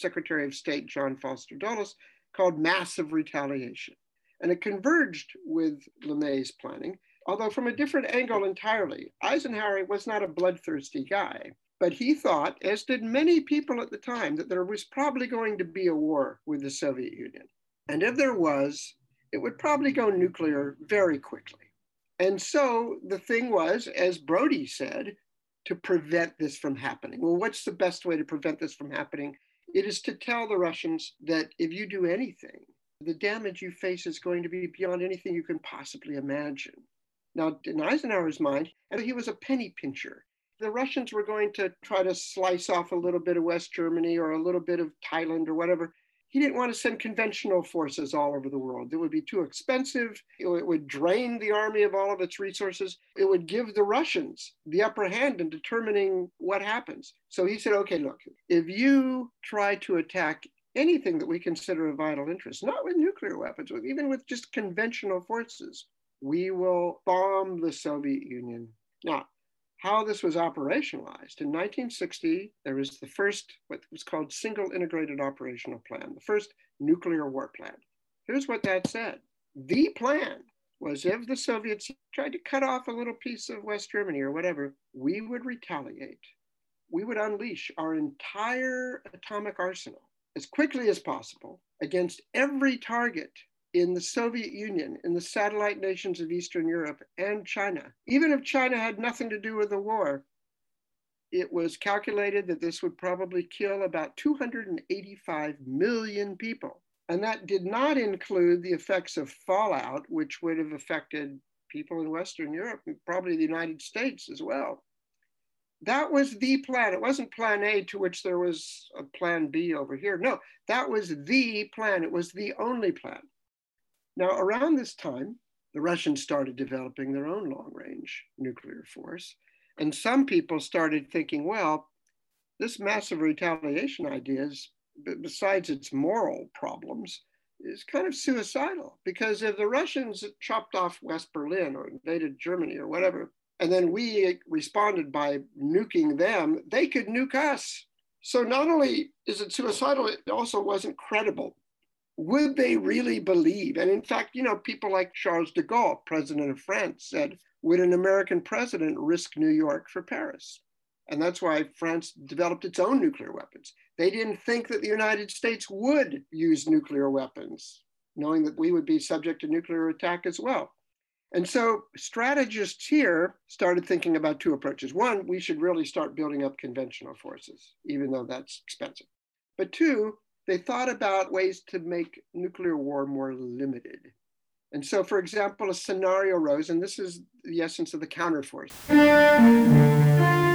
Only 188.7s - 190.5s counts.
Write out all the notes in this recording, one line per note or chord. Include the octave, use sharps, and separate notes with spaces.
D4
A#3
D3
F4